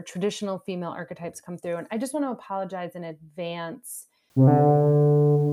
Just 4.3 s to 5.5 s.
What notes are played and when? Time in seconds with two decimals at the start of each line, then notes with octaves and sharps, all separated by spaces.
4.36 C3
4.47 D3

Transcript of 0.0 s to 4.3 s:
traditional female archetypes come through? And I just want to apologize in advance